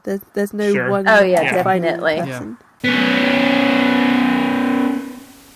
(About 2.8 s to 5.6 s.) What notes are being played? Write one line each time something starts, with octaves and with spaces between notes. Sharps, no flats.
B3 C#4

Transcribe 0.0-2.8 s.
There's there's no Sure. one. Oh, yeah, definitely. person.